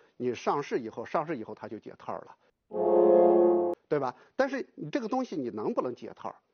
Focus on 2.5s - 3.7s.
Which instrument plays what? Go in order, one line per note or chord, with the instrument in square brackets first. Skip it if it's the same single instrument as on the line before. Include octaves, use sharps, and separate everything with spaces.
[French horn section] G#2 F#3 A3 F4 G#4 C5